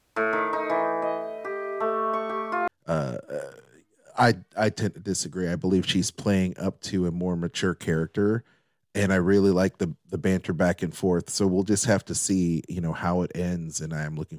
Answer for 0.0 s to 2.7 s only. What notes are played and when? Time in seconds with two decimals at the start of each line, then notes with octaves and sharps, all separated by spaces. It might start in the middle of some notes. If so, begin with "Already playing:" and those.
0.16 A2
0.33 D#3
0.53 D#4
0.70 E3
1.02 D#5
1.45 G4
1.80 A3
2.13 C#6
2.29 G4
2.52 F4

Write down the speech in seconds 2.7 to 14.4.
Uh, uh, I I tend to disagree. I believe she's playing up to a more mature character, and I really like the the banter back and forth. So we'll just have to see, you know, how it ends, and I am looking